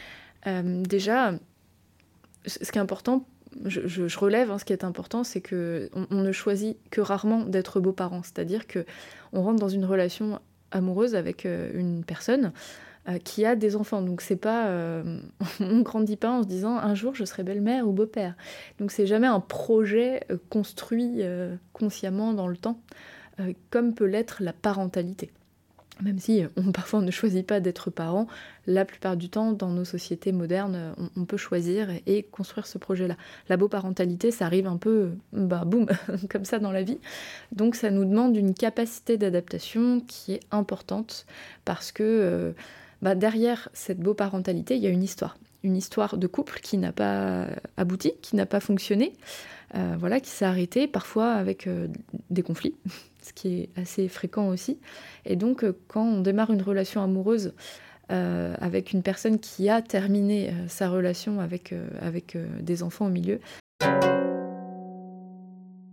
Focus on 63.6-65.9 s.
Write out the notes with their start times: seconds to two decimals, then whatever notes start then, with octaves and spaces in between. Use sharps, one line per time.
63.81 C#3 F#3 G3 B4
64.02 F#4 C5